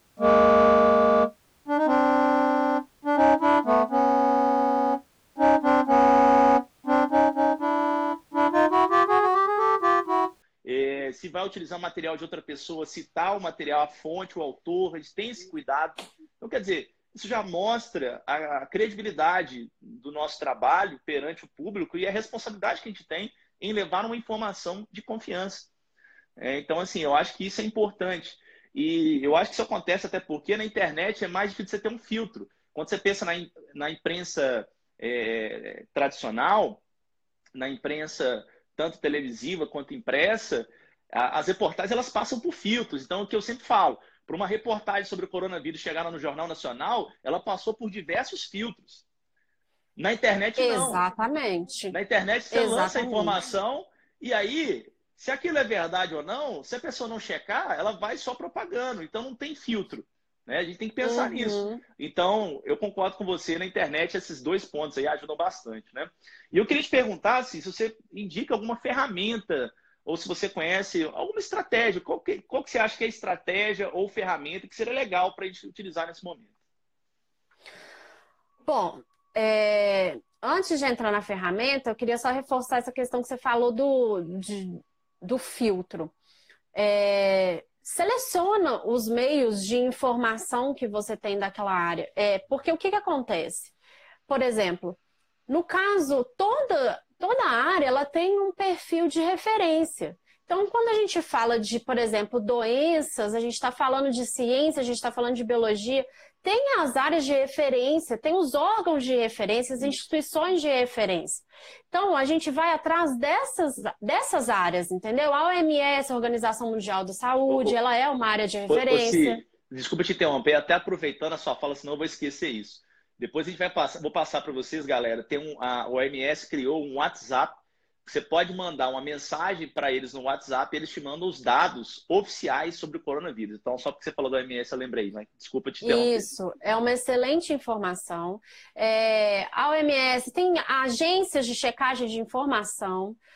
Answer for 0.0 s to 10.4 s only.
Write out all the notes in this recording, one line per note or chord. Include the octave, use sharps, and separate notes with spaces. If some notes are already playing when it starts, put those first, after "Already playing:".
G#3 A#3
D4
D#4
C4 D4
D4
C#4 D#4
D4 E4
A3 B3
B3 C#4
C#4 D#4
C4 D4
B3 C#4
C4 D4
C#4 D#4
C#4 D#4
D4 E4
D4 E4
D#4 F4
E4 F#4
F4 G4
F#4 G#4
F#4
G4
G#4
G4 A4
F4 G4
E4 F#4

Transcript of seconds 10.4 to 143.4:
É, se vai utilizar material de outra pessoa, citar o material, a fonte, o autor, a gente tem esse cuidado. Então, quer dizer, isso já mostra a credibilidade do nosso trabalho perante o público e a responsabilidade que a gente tem em levar uma informação de confiança. É, então, assim, eu acho que isso é importante. E eu acho que isso acontece até porque na internet é mais difícil você ter um filtro. Quando você pensa na, na imprensa é, tradicional, na imprensa tanto televisiva quanto impressa, a, as reportagens elas passam por filtros. Então, o que eu sempre falo, para uma reportagem sobre o coronavírus chegar no Jornal Nacional, ela passou por diversos filtros. Na internet, não. Exatamente. Na internet, você Exatamente. lança a informação e aí se aquilo é verdade ou não, se a pessoa não checar, ela vai só propagando. Então não tem filtro. Né? A gente tem que pensar uhum. nisso. Então, eu concordo com você, na internet esses dois pontos aí ajudam bastante. Né? E eu queria te perguntar assim, se você indica alguma ferramenta ou se você conhece alguma estratégia, qual que, qual que você acha que é estratégia ou ferramenta que seria legal para a gente utilizar nesse momento? Bom, é, antes de entrar na ferramenta, eu queria só reforçar essa questão que você falou do, de, do filtro. É, seleciona os meios de informação que você tem daquela área. É, porque o que, que acontece? Por exemplo, no caso, toda, toda área ela tem um perfil de referência. Então, quando a gente fala de, por exemplo, doenças, a gente está falando de ciência, a gente está falando de biologia, tem as áreas de referência, tem os órgãos de referência, as instituições de referência. Então, a gente vai atrás dessas, dessas áreas, entendeu? A OMS, a Organização Mundial da Saúde, ela é uma área de referência. Ô, desculpa te interromper, até aproveitando a sua fala, senão eu vou esquecer isso. Depois a gente vai passar, vou passar para vocês, galera. Tem um, a OMS criou um WhatsApp você pode mandar uma mensagem para eles no WhatsApp, eles te mandam os dados oficiais sobre o coronavírus. Então, só porque você falou do OMS, eu lembrei, né? Desculpa te interromper. Isso, é uma excelente informação. É, a OMS tem agências de checagem de informação,